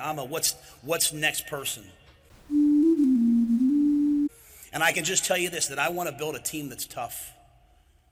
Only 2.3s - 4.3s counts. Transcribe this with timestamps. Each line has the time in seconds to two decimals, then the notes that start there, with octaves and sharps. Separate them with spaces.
2.50 D4
2.83 E4
2.97 D4
3.04 C4
3.16 A#3
3.48 A#3
3.59 C4
3.69 D4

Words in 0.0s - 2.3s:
I'm a what's what's next person.